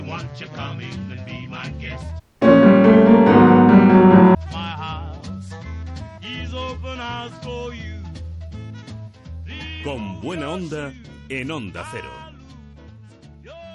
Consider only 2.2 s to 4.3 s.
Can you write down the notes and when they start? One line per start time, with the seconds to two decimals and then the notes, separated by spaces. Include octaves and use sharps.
2.41 A#2 F3 C#4
2.63 G3
2.84 A3
3.06 A#3
3.26 G#2 D#3 F#3 B3
3.47 B3
3.69 G3
3.89 F#3
4.10 A2 F3 F#3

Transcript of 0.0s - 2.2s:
won't you come in and be my guest?